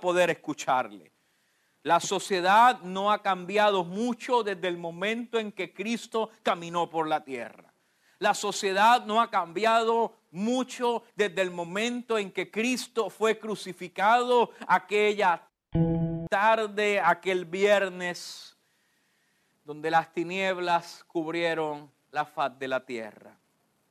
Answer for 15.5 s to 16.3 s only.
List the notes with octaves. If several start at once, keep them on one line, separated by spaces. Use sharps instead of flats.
E3